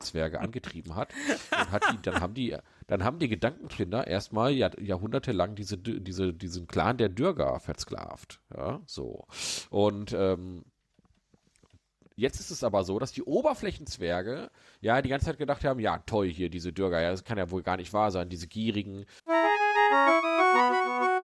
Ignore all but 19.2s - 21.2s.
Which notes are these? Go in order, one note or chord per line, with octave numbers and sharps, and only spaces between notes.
E4 A#5
G#4
G#5
G#4
G#4 A#5
C#4 A#5
E4 C#6
E4 D#6
F#4 C#6
B3 A#5 B5
F#4 B5
C#6
B3
F#4 C#6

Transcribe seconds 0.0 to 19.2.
Zwerge angetrieben hat. Und hat die, dann haben die, dann haben die Gedankenkinder erstmal Jahr, jahrhundertelang diese, diese, diesen Clan der Dürger versklavt. Ja, so. Und, ähm, Jetzt ist es aber so, dass die Oberflächenzwerge ja die ganze Zeit gedacht haben, ja toll hier diese Dürger, ja das kann ja wohl gar nicht wahr sein, diese gierigen,